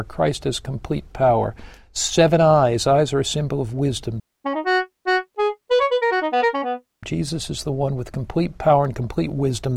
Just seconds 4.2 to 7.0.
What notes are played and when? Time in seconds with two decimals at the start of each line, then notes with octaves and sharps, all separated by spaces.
4.45 C#4
4.55 D#4
4.66 F#4
5.07 F#4
5.38 G#4
5.71 B4
5.80 C#5
5.91 B4
6.02 A#4
6.12 F#4
6.22 D#4
6.33 B3
6.43 A#4
6.54 C#4
6.64 B3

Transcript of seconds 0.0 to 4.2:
Christ has complete power. Seven eyes. Eyes are a symbol of wisdom.